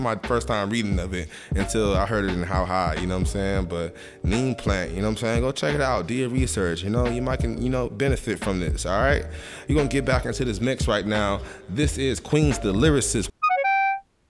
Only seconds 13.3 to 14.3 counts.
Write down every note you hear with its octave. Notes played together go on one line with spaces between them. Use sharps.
D#6
F#5
C#5
G5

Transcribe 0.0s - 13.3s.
my first time reading of it until I heard it in How High. You know what I'm saying? But neem plant. You know what I'm saying? Go check it out. Do your research. You know, you might can, you know, benefit from this. All right. You're gonna get back into this mix right now. This is Queens the Lyricist